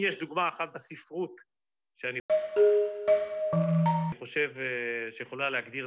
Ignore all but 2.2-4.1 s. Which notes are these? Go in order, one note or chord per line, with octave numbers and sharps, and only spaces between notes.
D#5
G#4
D#5
E3
A#5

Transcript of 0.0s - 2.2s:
יש דוגמה אחת בספרות שאני